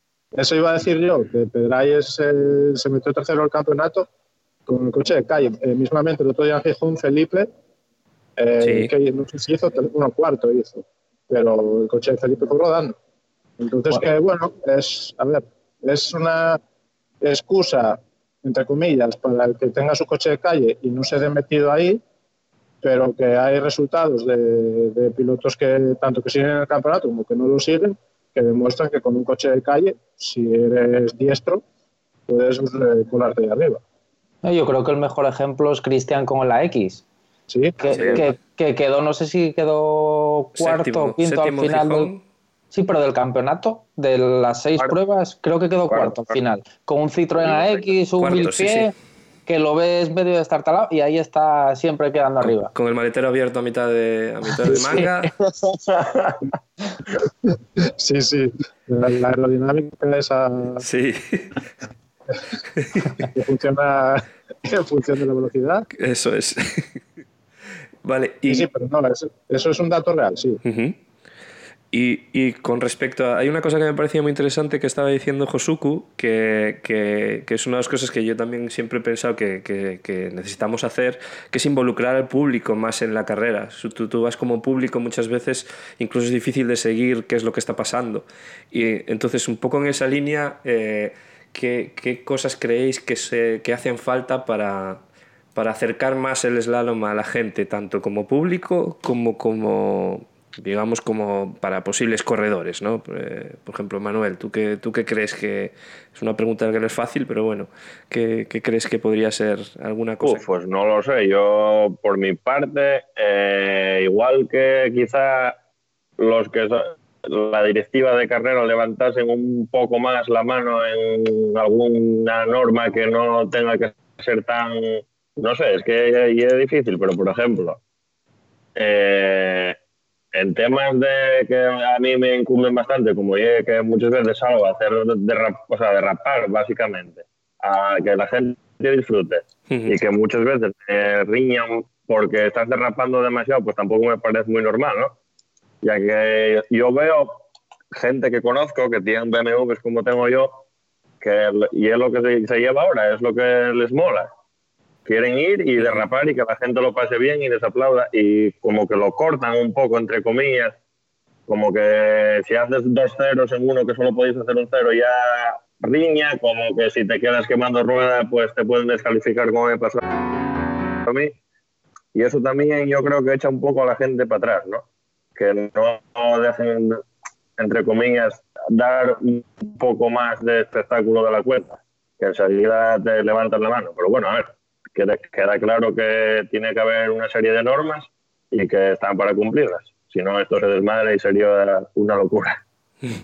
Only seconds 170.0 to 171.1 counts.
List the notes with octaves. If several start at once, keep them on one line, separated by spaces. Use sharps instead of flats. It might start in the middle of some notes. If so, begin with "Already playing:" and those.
Already playing: E2 C#3 F#3 F#4 A4
B3 F4
C#3
E2
F#3